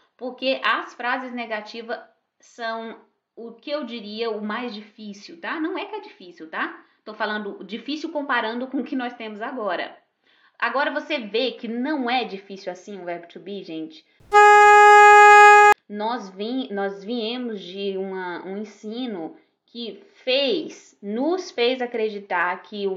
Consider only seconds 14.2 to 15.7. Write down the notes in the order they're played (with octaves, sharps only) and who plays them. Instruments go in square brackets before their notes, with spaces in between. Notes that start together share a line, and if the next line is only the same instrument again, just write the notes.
[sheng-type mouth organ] G#4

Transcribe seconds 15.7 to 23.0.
Nós, vim, nós viemos de uma, um ensino que fez, nos fez acreditar que o